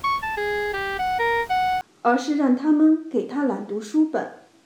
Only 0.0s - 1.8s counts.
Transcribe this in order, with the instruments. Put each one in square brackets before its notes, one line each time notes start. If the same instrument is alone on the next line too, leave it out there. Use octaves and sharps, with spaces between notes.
[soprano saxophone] C#6
A5
G#4
G4
F#5
A#4
F#5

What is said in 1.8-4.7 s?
而是让他们给她朗读书本。